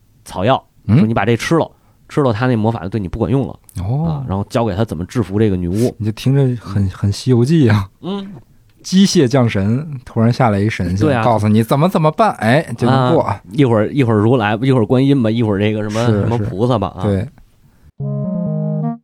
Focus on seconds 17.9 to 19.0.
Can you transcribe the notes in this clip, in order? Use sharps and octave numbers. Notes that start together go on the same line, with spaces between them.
C#3 G#3
F#3
F3
D#3
A#3